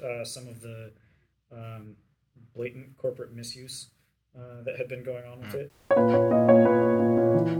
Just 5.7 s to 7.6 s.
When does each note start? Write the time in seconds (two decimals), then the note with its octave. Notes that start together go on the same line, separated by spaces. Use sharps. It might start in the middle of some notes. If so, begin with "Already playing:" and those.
5.91 C#5
5.96 A#2 B4
6.14 A#2 C#5
6.31 A#2 D#5
6.48 A#2 C#5
6.65 A#2 B4
6.82 A#2
6.99 A#2
7.17 A#2
7.34 E3